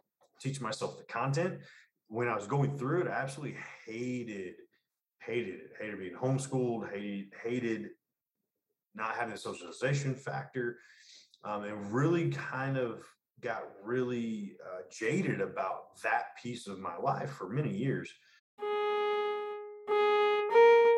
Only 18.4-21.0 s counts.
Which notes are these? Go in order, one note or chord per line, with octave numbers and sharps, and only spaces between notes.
G#4
G#4
A#4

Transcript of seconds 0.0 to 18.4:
teach myself the content. When I was going through it, I absolutely hated, hated it. Hated being homeschooled. Hated, hated not having the socialization factor. Um, and really kind of got really uh, jaded about that piece of my life for many years.